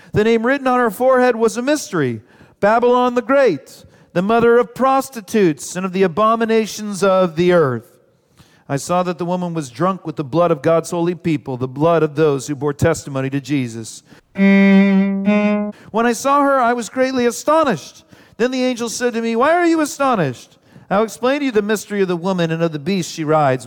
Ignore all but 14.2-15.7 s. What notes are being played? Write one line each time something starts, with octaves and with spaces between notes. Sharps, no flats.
G3
G#3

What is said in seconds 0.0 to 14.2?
The name written on her forehead was a mystery Babylon the Great, the mother of prostitutes and of the abominations of the earth. I saw that the woman was drunk with the blood of God's holy people, the blood of those who bore testimony to Jesus.